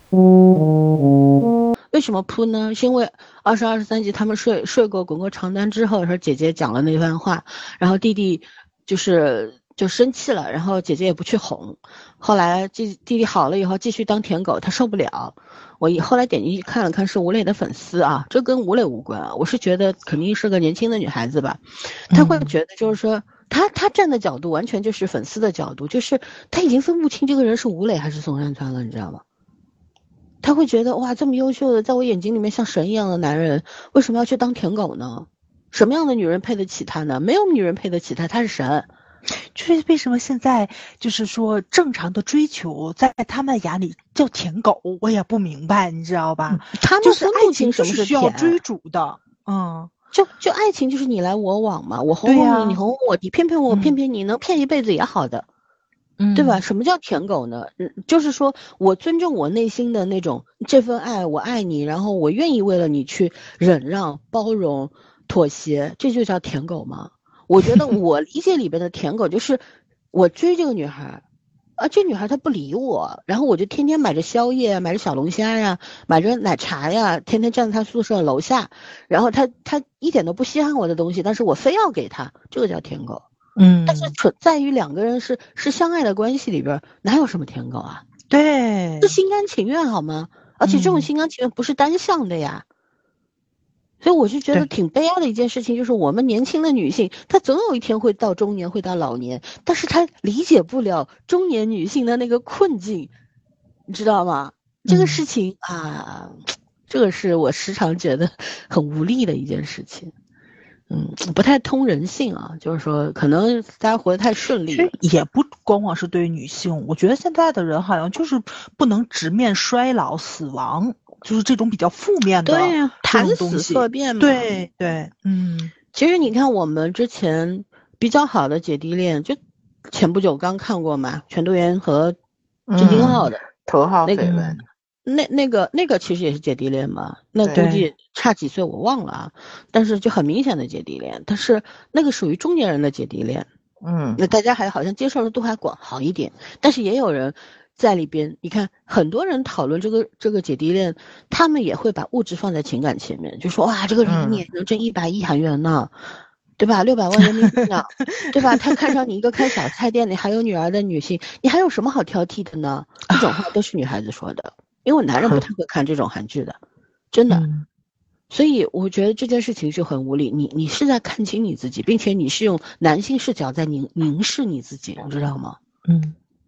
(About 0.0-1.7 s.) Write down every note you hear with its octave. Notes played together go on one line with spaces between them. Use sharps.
F#3
D#3
C#3
A#3